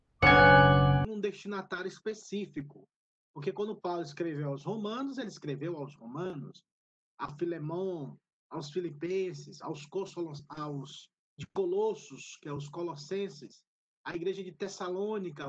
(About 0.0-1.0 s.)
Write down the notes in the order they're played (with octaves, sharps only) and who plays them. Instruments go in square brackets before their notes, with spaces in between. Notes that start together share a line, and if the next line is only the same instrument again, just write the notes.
[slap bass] F#1 B2 D4 [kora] B3 C#4 [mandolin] F#5 G#5 [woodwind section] D6